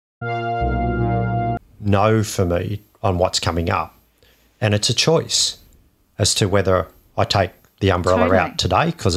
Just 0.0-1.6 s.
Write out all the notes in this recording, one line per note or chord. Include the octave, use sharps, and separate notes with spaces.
A#2 F5
B1
A#2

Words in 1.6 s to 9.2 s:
know for me on what's coming up. And it's a choice as to whether I take the umbrella Totally. out today because